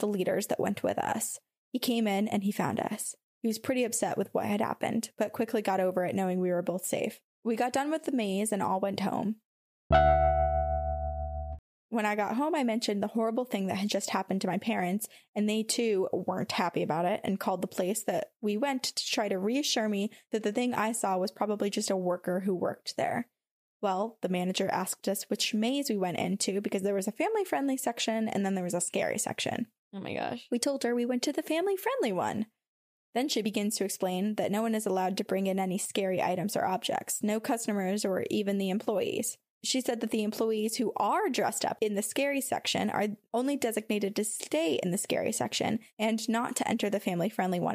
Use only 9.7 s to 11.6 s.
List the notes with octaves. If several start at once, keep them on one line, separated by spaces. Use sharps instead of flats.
D2 E5 F#5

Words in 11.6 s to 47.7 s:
When I got home, I mentioned the horrible thing that had just happened to my parents, and they too weren't happy about it and called the place that we went to try to reassure me that the thing I saw was probably just a worker who worked there. Well, the manager asked us which maze we went into because there was a family friendly section and then there was a scary section. Oh my gosh. We told her we went to the family friendly one. Then she begins to explain that no one is allowed to bring in any scary items or objects, no customers or even the employees. She said that the employees who are dressed up in the scary section are only designated to stay in the scary section and not to enter the family friendly one